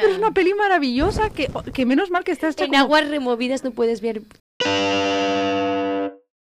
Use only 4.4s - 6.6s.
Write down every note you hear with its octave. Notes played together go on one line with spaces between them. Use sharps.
D4 B4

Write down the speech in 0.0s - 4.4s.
pero es una peli maravillosa que, que menos mal que está hecha En como- aguas removidas no puedes ver